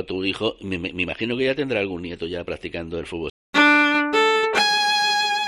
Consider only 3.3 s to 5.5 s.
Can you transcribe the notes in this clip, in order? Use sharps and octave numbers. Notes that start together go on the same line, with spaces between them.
D4
A4
G#5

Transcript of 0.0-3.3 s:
tu hijo, me, me- me imagino que ya tendrá algún nieto ya practicando el fútbol